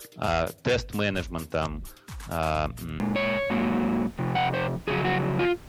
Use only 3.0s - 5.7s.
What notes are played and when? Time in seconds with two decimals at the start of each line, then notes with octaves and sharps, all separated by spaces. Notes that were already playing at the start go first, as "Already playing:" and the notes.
Already playing: A#2 G#3
3.16 C#5
3.50 G#2 F#3 A#3
4.19 F2 C3
4.35 F#5
4.54 C5
4.87 F2 C#3 F#3 G#4
5.05 F#4
5.39 F4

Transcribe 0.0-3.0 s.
э, тест-менеджментом, э,